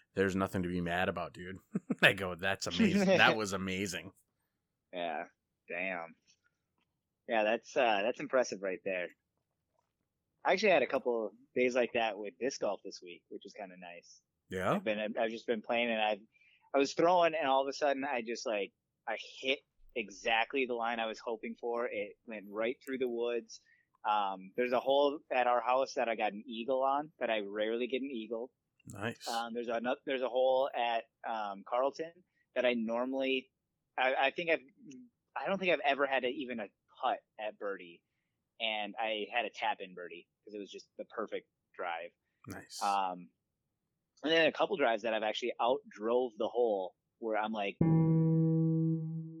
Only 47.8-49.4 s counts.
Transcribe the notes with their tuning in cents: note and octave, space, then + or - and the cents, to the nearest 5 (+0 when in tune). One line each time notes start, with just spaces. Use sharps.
E3 -35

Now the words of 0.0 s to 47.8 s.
there's nothing to be mad about, dude. I go, that's amazing. that was amazing. Yeah. Damn. Yeah, that's uh that's impressive right there. I actually had a couple of days like that with disc golf this week, which was kind of nice. Yeah. I've been I've just been playing and I I was throwing and all of a sudden I just like I hit exactly the line I was hoping for. It went right through the woods. Um, there's a hole at our house that I got an eagle on that I rarely get an eagle. Nice. Um, there's a there's a hole at um, Carlton that I normally I, I think I've I don't think I've ever had a, even a putt at birdie, and I had a tap in birdie because it was just the perfect drive. Nice. Um, and then a couple drives that I've actually out drove the hole where I'm like,